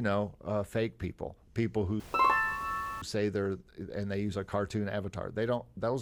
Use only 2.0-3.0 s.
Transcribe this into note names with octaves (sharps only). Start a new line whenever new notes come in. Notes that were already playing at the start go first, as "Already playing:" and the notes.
E6
C6
C#6
A5